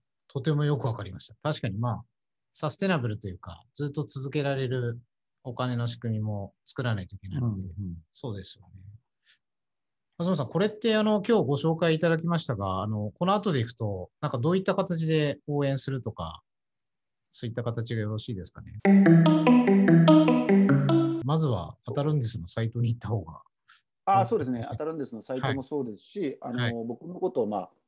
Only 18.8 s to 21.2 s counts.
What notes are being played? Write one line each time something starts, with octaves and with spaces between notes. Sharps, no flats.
G3
E3
D#4
B3
G3
E3
D#4
B3
G3
C#3
E4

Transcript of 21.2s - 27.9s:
まずは、当たるんですのサイトに行った方が。あそうですね。当たるんですのサイトもそうですし、あの僕のことを、まあ